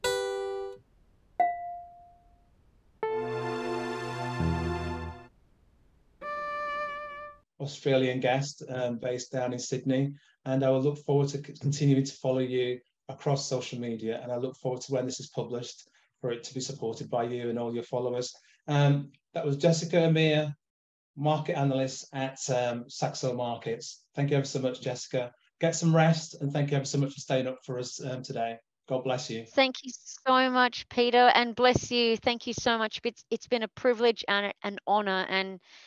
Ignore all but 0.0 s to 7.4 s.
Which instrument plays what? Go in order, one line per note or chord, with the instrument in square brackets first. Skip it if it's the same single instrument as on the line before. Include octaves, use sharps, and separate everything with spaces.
[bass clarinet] G4 [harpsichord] B4
[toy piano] F5
[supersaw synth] B2 F4 A5 [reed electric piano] A4
[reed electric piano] E2
[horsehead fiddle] D5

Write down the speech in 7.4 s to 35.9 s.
Australian guest um, based down in Sydney. And I will look forward to continuing to follow you across social media. And I look forward to when this is published for it to be supported by you and all your followers. Um, that was Jessica Amir, market analyst at um, Saxo Markets. Thank you ever so much, Jessica. Get some rest and thank you ever so much for staying up for us um, today. God bless you. Thank you so much, Peter, and bless you. Thank you so much. It's, it's been a privilege and an honor, and